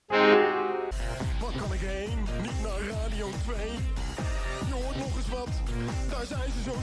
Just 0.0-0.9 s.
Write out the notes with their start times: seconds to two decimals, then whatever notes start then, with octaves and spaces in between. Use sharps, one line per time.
0.10 G#3 C4 D#4 G#4
0.21 G4
0.32 F#4
0.43 G4